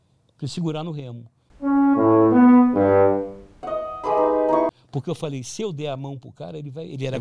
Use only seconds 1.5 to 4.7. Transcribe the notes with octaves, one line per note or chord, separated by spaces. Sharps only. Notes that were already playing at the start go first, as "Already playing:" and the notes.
C#4
A2
B3
G2
D#5 F#5
G#3 G4 B4 B5
D#4
D#4 E4 C#6